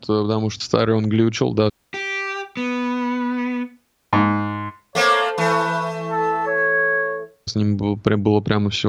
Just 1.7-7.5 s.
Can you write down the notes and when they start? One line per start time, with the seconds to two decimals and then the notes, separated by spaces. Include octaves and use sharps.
1.94 G4
2.57 B3
4.13 G#2
4.95 A3 A#3 C4 C#5
5.38 E3 A3 B4
6.10 A4
6.47 C#5